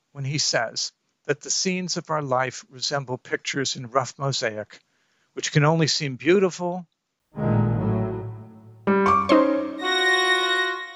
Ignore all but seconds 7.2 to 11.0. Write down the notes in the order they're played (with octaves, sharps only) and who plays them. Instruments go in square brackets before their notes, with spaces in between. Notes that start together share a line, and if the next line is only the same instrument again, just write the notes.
[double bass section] A1 A#2 D3 D#3 G#3
A2 F#3
[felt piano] G3
C#6 D6
[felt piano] C#4 [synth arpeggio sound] D#4 C5 C6
[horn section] F4 F#4 [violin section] A#6